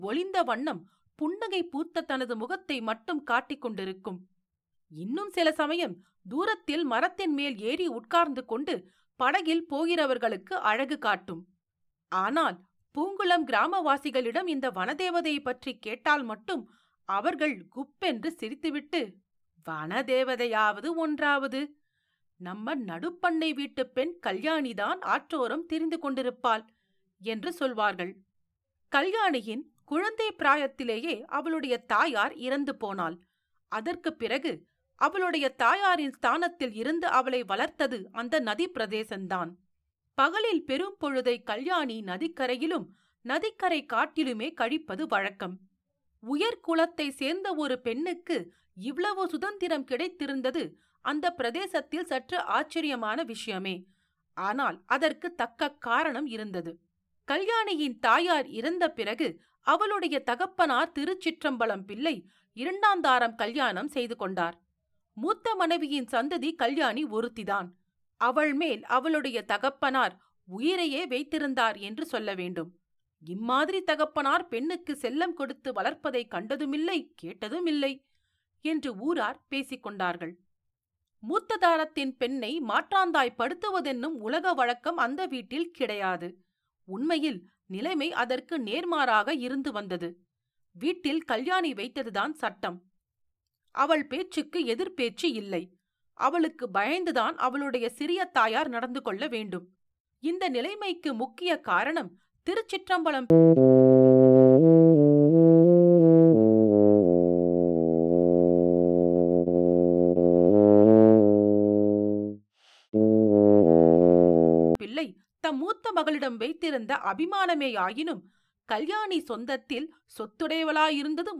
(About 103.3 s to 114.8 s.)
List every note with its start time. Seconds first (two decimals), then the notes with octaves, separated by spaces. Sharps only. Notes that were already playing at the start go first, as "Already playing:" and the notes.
Already playing: E3
103.56 C3
104.60 E3
104.95 D3
105.30 E3
105.65 F3
105.99 E3
106.34 A2
106.68 G#2
107.03 F2
107.73 E2
108.08 F2
109.46 F2
110.15 F2
110.50 G#2
110.84 A2
111.20 G#2
112.94 A2
113.28 G#2
113.63 E2
113.97 F2
114.32 E2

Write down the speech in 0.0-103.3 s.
ஒளிந்த வண்ணம் புன்னகை பூத்த தனது முகத்தை மட்டும் காட்டிக் கொண்டிருக்கும். இன்னும் சில சமயம் தூரத்தில் மரத்தின் மேல் ஏறி உட்கார்ந்து கொண்டு படகில் போகிறவர்களுக்கு அழகு காட்டும். ஆனால் பூங்குளம் கிராமவாசிகளிடம் இந்த வனதேவதையை பற்றி கேட்டால் மட்டும் அவர்கள் குப்பென்று சிரித்துவிட்டு வனதேவதையாவது ஒன்றாவது நம்ம நடுப்பண்ணை வீட்டு பெண் கல்யாணிதான் ஆற்றோரம் திரிந்து கொண்டிருப்பாள் என்று சொல்வார்கள். கல்யாணியின் குழந்தை பிராயத்திலேயே அவளுடைய தாயார் இறந்து போனாள். அதற்குப் பிறகு அவளுடைய தாயாரின் ஸ்தானத்தில் இருந்து அவளை வளர்த்தது அந்த நதி பிரதேசந்தான். பகலில் பெரும் பொழுதை கல்யாணி நதிக்கரையிலும் நதிக்கரை காட்டிலுமே கழிப்பது வழக்கம். உயர் குலத்தை சேர்ந்த ஒரு பெண்ணுக்கு இவ்வளவு சுதந்திரம் கிடைத்திருந்தது அந்த பிரதேசத்தில் சற்று ஆச்சரியமான விஷயமே. ஆனால் அதற்கு தக்க காரணம் இருந்தது. கல்யாணியின் தாயார் இறந்த பிறகு அவளுடைய தகப்பனார் திருச்சிற்றம்பலம் பிள்ளை இரண்டாந்தாரம் கல்யாணம் செய்து கொண்டார். மூத்த மனைவியின் சந்ததி கல்யாணி ஒருத்திதான். அவள் மேல் அவளுடைய தகப்பனார் உயிரையே வைத்திருந்தார் என்று சொல்ல வேண்டும். இம்மாதிரி தகப்பனார் பெண்ணுக்கு செல்லம் கொடுத்து வளர்ப்பதை கண்டதுமில்லை கேட்டதுமில்லை என்று ஊரார் பேசிக் கொண்டார்கள். மூத்ததாரத்தின் பெண்ணை மாற்றாந்தாய் படுத்துவதென்னும் உலக வழக்கம் அந்த வீட்டில் கிடையாது. உண்மையில் நிலைமை அதற்கு நேர்மாறாக இருந்து வந்தது. வீட்டில் கல்யாணி வைத்ததுதான் சட்டம். அவள் பேச்சுக்கு எதிர்பேச்சு இல்லை. அவளுக்கு பயந்துதான் அவளுடைய சிறிய தாயார் நடந்து கொள்ள வேண்டும். இந்த நிலைமைக்கு முக்கிய காரணம் திருச்சிற்றம்பலம்